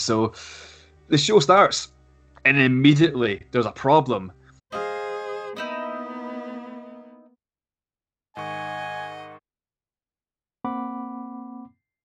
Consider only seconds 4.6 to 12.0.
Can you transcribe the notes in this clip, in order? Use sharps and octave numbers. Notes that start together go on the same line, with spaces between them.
G#4 C5 D#5 F5
A#3 B3 D#4 E4 D#5
G#2 D#3 D#5 F#5 G#5 C#6
A#3 C4 F#5 B5 D6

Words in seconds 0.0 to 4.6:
So the show starts, and immediately there's a problem.